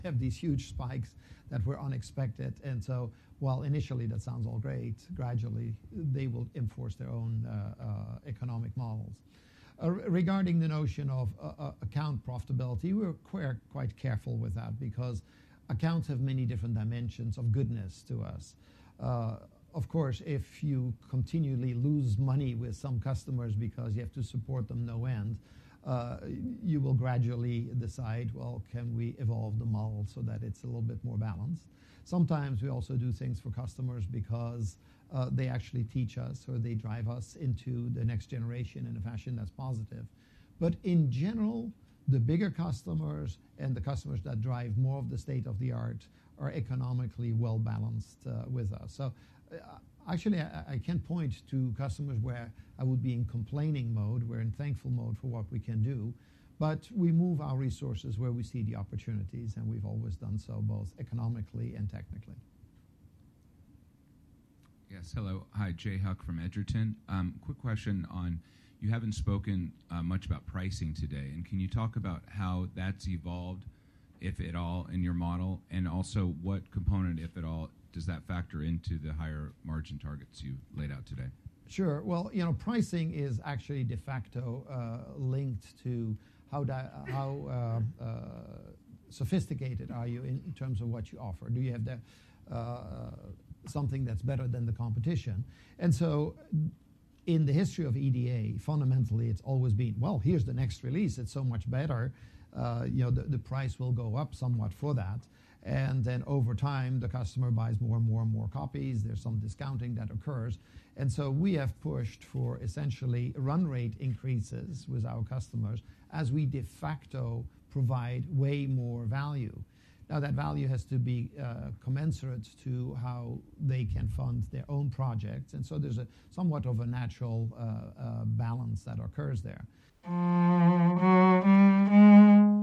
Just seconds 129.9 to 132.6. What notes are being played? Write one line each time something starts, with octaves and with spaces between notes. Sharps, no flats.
F3
F#3
G3
G#3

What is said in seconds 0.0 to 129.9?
to have these huge spikes that were unexpected. And so, while initially that sounds all great, gradually they will enforce their own uh, economic models. Regarding the notion of account profitability, we're quite careful with that because accounts have many different dimensions of goodness to us. Uh, of course, if you continually lose money with some customers because you have to support them no end, uh, you will gradually decide, well, can we evolve the model so that it's a little bit more balanced? Sometimes we also do things for customers because uh, they actually teach us or they drive us into the next generation in a fashion that's positive. But in general, the bigger customers and the customers that drive more of the state of the art are economically well balanced uh, with us. So uh, actually, I, can't point to customers where I would be in complaining mode. We're in thankful mode for what we can do. But we move our resources where we see the opportunities, and we've always done so both economically and technically. Yes, hello. Hi, Jay Huck from Edgerton. Um, quick question on you haven't spoken uh, much about pricing today, and can you talk about how that's evolved, if at all, in your model, and also what component, if at all, does that factor into the higher margin targets you laid out today? Sure. Well, you know, pricing is actually de facto uh, linked to how uh, sophisticated are you in, terms of what you offer. Do you have the something that's better than the competition? And so, in the history of EDA, fundamentally, it's always been well. Here's the next release; it's so much better. Uh, you know, the, the price will go up somewhat for that. And then over time, the customer buys more and more and more copies. There's some discounting that occurs. And so we have pushed for essentially run rate increases with our customers as we de facto provide way more value. Now, that value has to be uh, commensurate to how they can fund their own projects. And so there's a somewhat of a natural uh, uh, balance that occurs there.